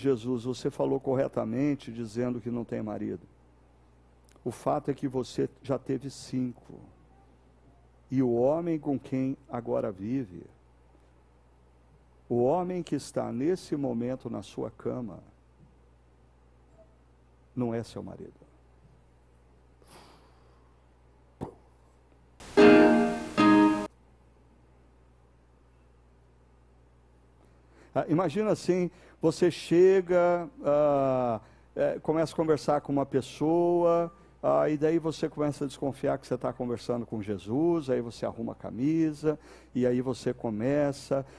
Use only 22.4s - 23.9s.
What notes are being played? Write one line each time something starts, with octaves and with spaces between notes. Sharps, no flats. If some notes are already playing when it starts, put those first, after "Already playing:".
F3 A#3 D#4 G#4
G#3 D#4 G#4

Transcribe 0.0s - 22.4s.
Jesus: Você falou corretamente dizendo que não tem marido. O fato é que você já teve cinco. E o homem com quem agora vive, o homem que está nesse momento na sua cama, não é seu marido.